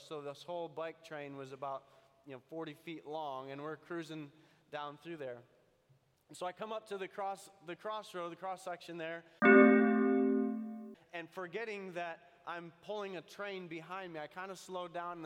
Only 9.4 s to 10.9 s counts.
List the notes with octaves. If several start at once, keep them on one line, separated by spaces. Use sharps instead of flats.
A3 C4 G4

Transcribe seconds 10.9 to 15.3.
and forgetting that I'm pulling a train behind me, I kind of slowed down, and